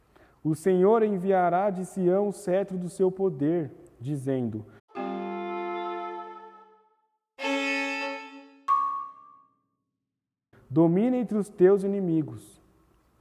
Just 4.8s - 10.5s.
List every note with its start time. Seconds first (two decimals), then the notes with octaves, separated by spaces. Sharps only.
4.95 G3 C4 F4 G4 A4
7.39 C#4 A4
8.68 C#6 D6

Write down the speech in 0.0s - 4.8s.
O Senhor enviará de Sião o cetro do seu poder, dizendo: